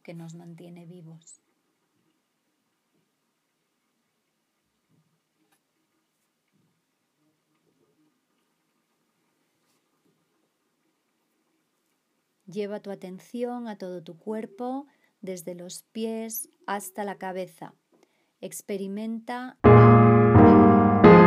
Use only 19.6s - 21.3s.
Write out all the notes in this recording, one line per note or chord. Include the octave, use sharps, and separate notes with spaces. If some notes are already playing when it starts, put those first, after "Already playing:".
A#2 G#3 G#4
G#2 G3 A#3
F3 G#3 G#4